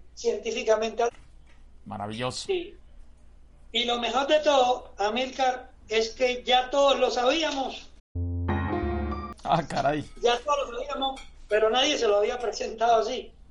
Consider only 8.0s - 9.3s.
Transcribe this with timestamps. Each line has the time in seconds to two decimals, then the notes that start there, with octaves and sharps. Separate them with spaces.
8.15 F2
8.48 C#2 A#6
8.68 G#2 F4
8.82 D2
9.11 D6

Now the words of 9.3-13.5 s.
Ah, caray. Ya todos lo sabíamos, pero nadie se lo había presentado así.